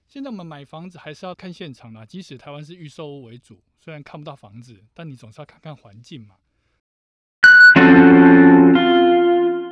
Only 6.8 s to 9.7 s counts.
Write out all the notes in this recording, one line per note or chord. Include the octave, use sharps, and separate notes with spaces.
F#6
F3 C4 C#4 F#4 A4
F4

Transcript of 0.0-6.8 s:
现在我们买房子还是要看现场啦，即使台湾是预售屋为主，虽然看不到房子，但你总是要看看环境嘛。